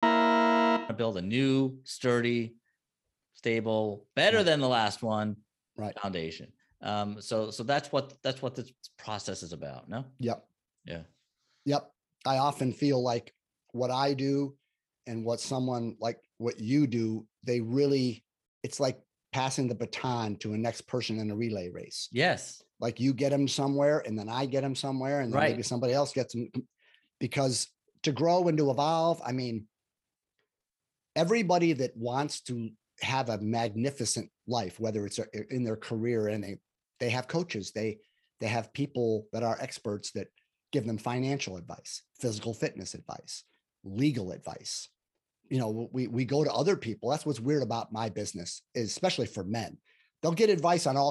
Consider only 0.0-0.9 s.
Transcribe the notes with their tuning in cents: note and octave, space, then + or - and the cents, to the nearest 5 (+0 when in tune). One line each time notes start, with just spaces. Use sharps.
A#3 +0 E4 +0 A#5 +0